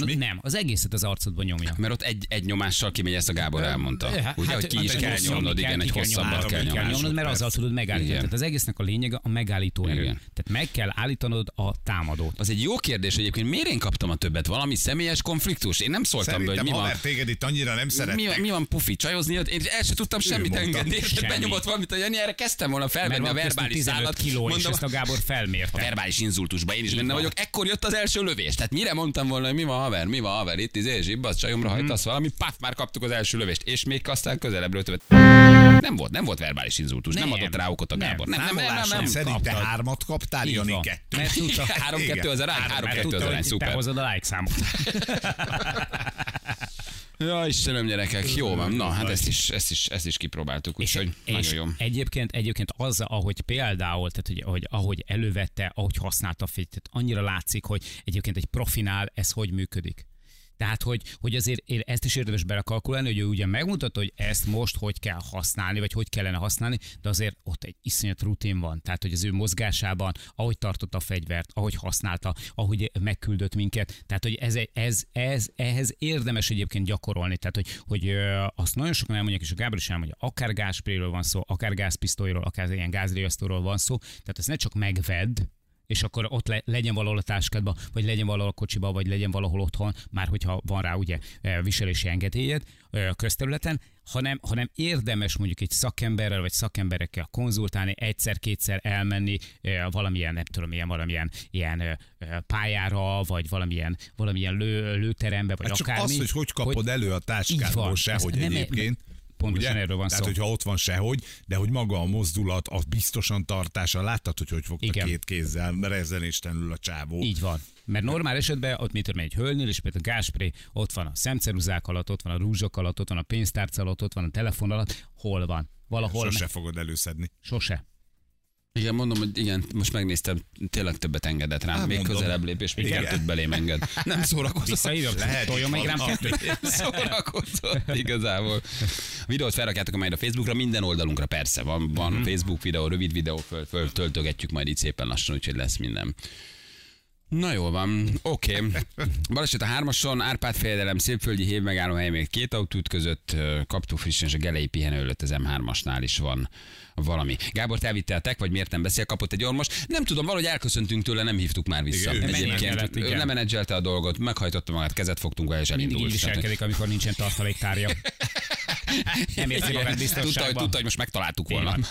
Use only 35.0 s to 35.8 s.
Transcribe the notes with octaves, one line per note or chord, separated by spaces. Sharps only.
D#1 G#1 G3 C4